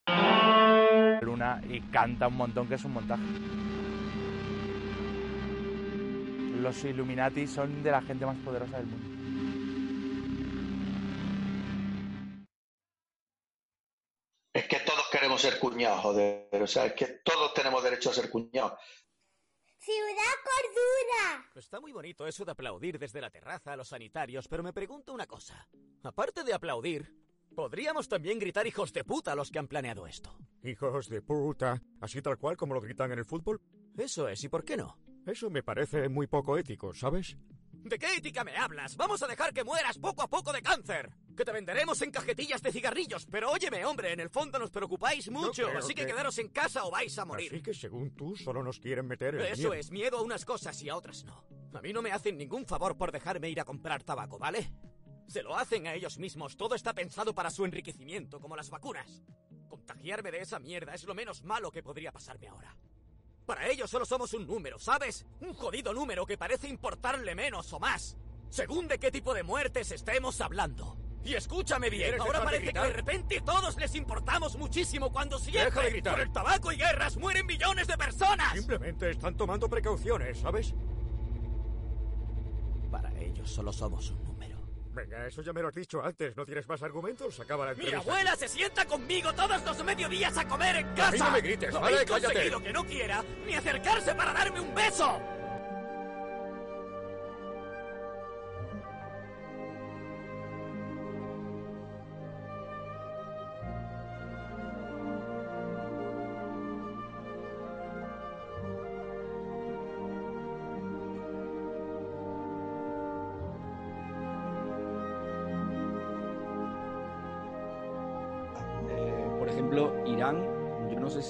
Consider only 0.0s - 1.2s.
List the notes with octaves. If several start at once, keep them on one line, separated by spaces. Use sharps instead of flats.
F3
G3
A3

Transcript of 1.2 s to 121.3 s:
luna y canta un montón que es un montaje. Los Illuminati son de la gente más poderosa del mundo. Cuñados, joder. O sea, es que todos tenemos derecho a ser cuñados. Ciudad Cordura. Está muy bonito eso de aplaudir desde la terraza a los sanitarios, pero me pregunto una cosa. Aparte de aplaudir, podríamos también gritar hijos de puta a los que han planeado esto. Hijos de puta. Así tal cual como lo gritan en el fútbol. Eso es, ¿y por qué no? Eso me parece muy poco ético, ¿sabes? ¿De qué ética me hablas? Vamos a dejar que mueras poco a poco de cáncer. Que te venderemos en cajetillas de cigarrillos. Pero óyeme, hombre, en el fondo nos preocupáis mucho. así que, que- quedaros en casa o vais a morir. Así que según tú, solo nos quieren meter en Eso es, miedo a unas cosas y a otras no. A mí no me hacen ningún favor por dejarme ir a comprar tabaco, ¿vale? Se lo hacen a ellos mismos. Todo está pensado para su enriquecimiento, como las vacunas. Contagiarme de esa mierda es lo menos malo que podría pasarme ahora. Para ellos solo somos un número, ¿sabes? Un jodido número que parece importarle menos o más. Según de qué tipo de muertes estemos hablando. Y escúchame bien, ¿Quieres ahora de parece que de repente todos les importamos muchísimo cuando siempre Deja de gritar. por el tabaco y guerras mueren millones de personas. Simplemente están tomando precauciones, ¿sabes? Para ellos solo somos un número. Venga, eso ya me lo has dicho antes. ¿No tienes más argumentos? Acaba la Mi entrevista. abuela se sienta conmigo todos los mediodías a comer en casa. A mí no me grites, ¿No ¿vale? Cállate. conseguido que no quiera ni acercarse para darme un beso. Sé